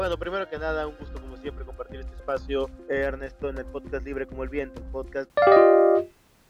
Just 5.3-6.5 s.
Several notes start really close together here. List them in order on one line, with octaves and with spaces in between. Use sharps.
D5 F5 G4 D#5 F4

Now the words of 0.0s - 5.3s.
Bueno, primero que nada, un gusto como siempre compartir este espacio, eh, Ernesto, en el podcast Libre como el Viento, podcast